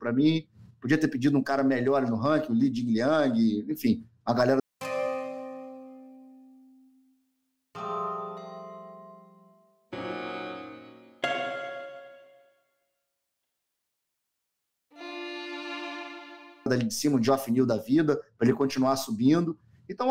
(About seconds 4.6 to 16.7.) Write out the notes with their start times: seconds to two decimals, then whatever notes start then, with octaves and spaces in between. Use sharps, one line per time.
4.81 C4 D5 D#5
7.75 F3 G3 A3 G#4 D#6
8.37 E5 C6
9.93 A#2 F#3 A#3 C#4 D#4 C5
11.24 C#5 F5
14.95 D4 F4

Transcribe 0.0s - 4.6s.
para mim. Podia ter pedido um cara melhor no ranking, o Li Jingliang, enfim, a galera